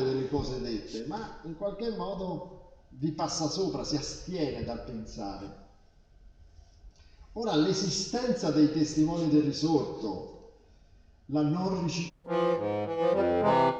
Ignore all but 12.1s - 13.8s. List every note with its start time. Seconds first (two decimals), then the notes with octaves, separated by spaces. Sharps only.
12.27 E3 F3
12.56 G#2
12.85 E3
13.00 F3
13.13 F2 G3
13.41 C3 E3 G#3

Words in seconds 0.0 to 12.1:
delle cose dette, ma in qualche modo vi passa sopra, si astiene dal pensare. Ora, l'esistenza dei testimoni del risorto, la non